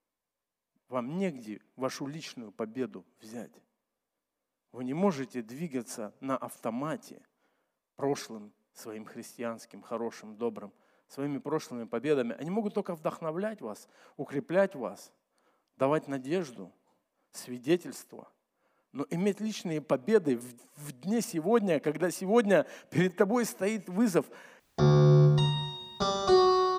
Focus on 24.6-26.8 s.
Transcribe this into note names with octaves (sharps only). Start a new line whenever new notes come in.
D2
A#5
G3
F#4